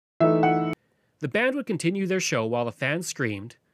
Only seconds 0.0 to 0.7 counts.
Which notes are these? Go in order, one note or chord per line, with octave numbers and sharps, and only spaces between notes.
E3 A3 D#4 E5
F#5